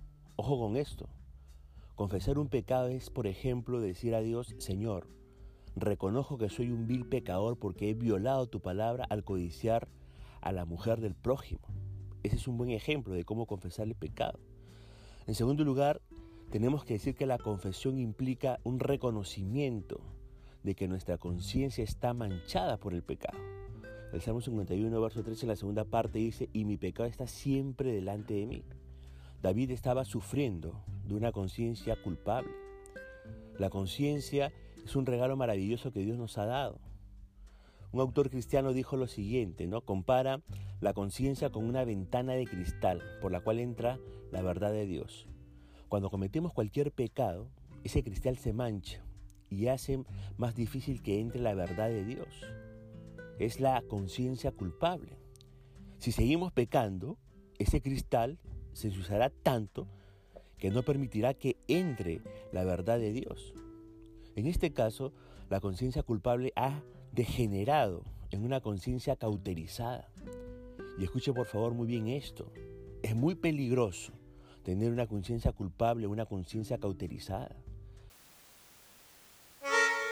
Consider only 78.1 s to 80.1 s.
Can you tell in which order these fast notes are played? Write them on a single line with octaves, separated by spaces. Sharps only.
C#4 A4 A#4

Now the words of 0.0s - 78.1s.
Ojo con esto. Confesar un pecado es, por ejemplo, decir a Dios, Señor, reconozco que soy un vil pecador porque he violado tu palabra al codiciar a la mujer del prójimo. Ese es un buen ejemplo de cómo confesar el pecado. En segundo lugar, tenemos que decir que la confesión implica un reconocimiento de que nuestra conciencia está manchada por el pecado. El Salmo 51, verso 13, en la segunda parte dice, y mi pecado está siempre delante de mí. David estaba sufriendo de una conciencia culpable. La conciencia es un regalo maravilloso que Dios nos ha dado. Un autor cristiano dijo lo siguiente, ¿no? Compara la conciencia con una ventana de cristal por la cual entra la verdad de Dios. Cuando cometemos cualquier pecado, ese cristal se mancha y hace más difícil que entre la verdad de Dios. Es la conciencia culpable. Si seguimos pecando, ese cristal se usará tanto que no permitirá que entre la verdad de Dios. En este caso, la conciencia culpable ha degenerado en una conciencia cauterizada. Y escuche por favor muy bien esto. Es muy peligroso tener una conciencia culpable, una conciencia cauterizada.